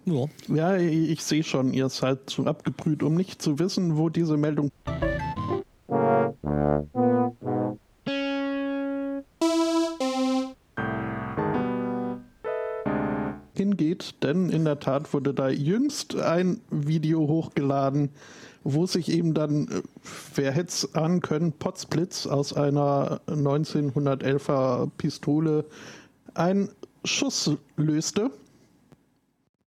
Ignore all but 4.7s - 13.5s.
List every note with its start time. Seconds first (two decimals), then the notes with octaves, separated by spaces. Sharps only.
4.87 D#2 C3 E3 D5 E5 A5 D6
5.01 G#1 E4 C#5 D5
5.19 A5 G6 B6 C7
5.36 G2 A#2 D#3 C6
5.48 D4 F4 G4
5.90 A2 C#3 F#3 A#3 C#4
6.44 D2
6.95 A#2 B3
7.43 G#2 B2
8.08 C#4
9.41 E4
10.00 C4
10.77 C2 A2 G6
11.37 G1 D2 D#3 G#3 G#4 A5
11.54 B2 G3 B3
12.44 A4 B4 D#5 E5
12.85 D2 C3 G#3 D4 D#5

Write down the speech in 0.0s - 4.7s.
Ja. Ja, ich, sehe schon, ihr seid zu abgebrüht, um nicht zu wissen, wo diese Meldung